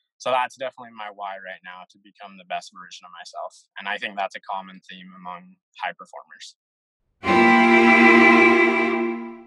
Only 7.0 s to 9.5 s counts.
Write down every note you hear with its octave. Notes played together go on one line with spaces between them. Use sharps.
A#3 E4 F4 G4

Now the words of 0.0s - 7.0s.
So that's definitely my why right now to become the best version of myself. And I think that's a common theme among high performers.